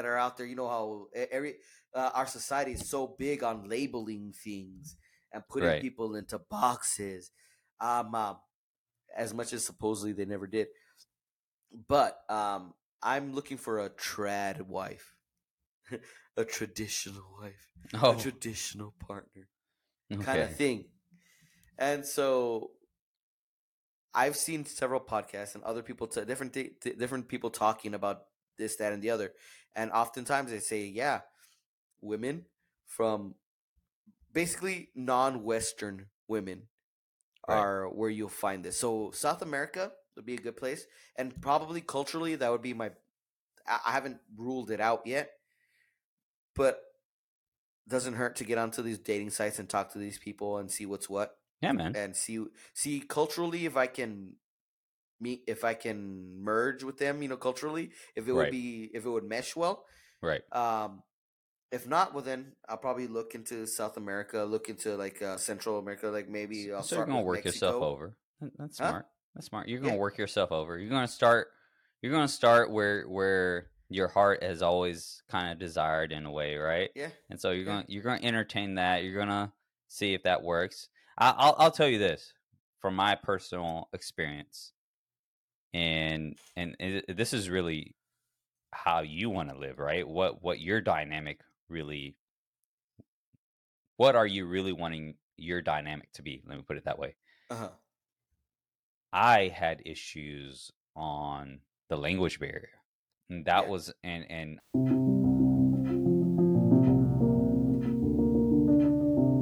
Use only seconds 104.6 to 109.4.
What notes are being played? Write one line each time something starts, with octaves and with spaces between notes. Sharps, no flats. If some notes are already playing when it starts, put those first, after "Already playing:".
C3
C3
G3
C2
C3
C2
C4
F4
F3
F3
F3
A#2
C3
C2
C2
A#3
C2
C3
A#3
A#3
D2
A#3
A#3
D3
D4
D4
D4
C3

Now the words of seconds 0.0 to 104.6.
are out there you know how every uh, our society is so big on labeling things and putting Right. people into boxes um, um as much as supposedly they never did. But um i'm looking for a trad wife. A traditional wife. Oh, a traditional partner kind of thing. And so I've seen several podcasts and other people, t- different t- different people talking about this, that, and the other. And oftentimes they say, yeah, women from basically non-Western women Right. are where you'll find this. So South America would be a good place, and probably culturally that would be my. I haven't ruled it out yet, but doesn't hurt to get onto these dating sites and talk to these people and see what's what Yeah, man. and see see culturally if I can meet if I can merge with them, you know, culturally, if it would Right. be if it would mesh well. Right. Um if not, well then I'll probably look into South America, look into like uh, Central America, like maybe I'll so you're gonna work yourself over. That- That's Huh? smart. That's smart. You're gonna Yeah. work yourself over. You're gonna start. You're gonna start where where your heart has always kind of desired in a way, right? Yeah. And so you're Yeah. gonna you're gonna entertain that. You're gonna see if that works. I, I'll I'll tell you this from my personal experience, and and it, this is really how you want to live, right? What what your dynamic really. What are you really wanting your dynamic to be? Let me put it that way. Uh-huh. I had issues on the language barrier. And that Yeah. was and and